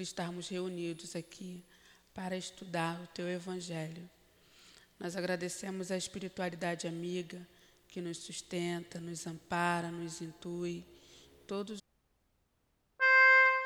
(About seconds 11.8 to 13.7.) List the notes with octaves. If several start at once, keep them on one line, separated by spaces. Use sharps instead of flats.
C5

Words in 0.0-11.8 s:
estarmos reunidos aqui para estudar o teu Evangelho. Nós agradecemos a espiritualidade amiga que nos sustenta, nos ampara, nos intui todos